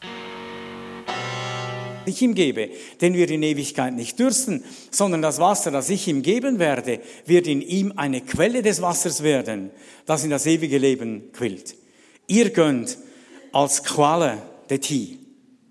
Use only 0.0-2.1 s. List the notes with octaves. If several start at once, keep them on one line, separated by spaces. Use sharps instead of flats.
F#3 A#3
B2 G3 C4 F4 F#4 A4 B4 C#5